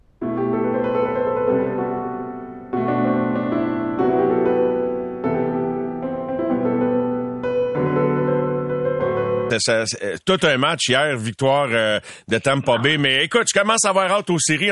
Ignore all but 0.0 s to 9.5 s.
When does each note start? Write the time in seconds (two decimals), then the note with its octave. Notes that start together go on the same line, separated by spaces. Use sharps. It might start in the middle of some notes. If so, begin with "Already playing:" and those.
0.21 B2 A3 E4
0.37 G4
0.53 A4
0.64 B4
0.74 C5
0.84 B4
0.95 A4
1.05 B4
1.15 C5
1.26 A4
1.36 B4
1.47 C3 G3 B3 A4
1.78 F#4
2.73 B2 A3 F#4
2.88 D4
3.04 C4
3.35 D4
3.52 E4
3.98 C3 F#3 B3 F#4
4.09 E4
4.19 G4
4.30 A4
4.46 B4
5.24 C3 E3 B3 A4
5.34 G4
5.55 G4
6.02 C4
6.29 C4
6.39 E4
6.49 B2 G3 B3 G4
6.65 A4
6.81 B4
7.43 B4
7.75 D3 F#3 B3 B4
7.86 B4
7.96 A4
8.17 B4
8.27 C5
8.69 B4
8.85 C5
9.00 A2 F#3 A3 C5
9.17 B4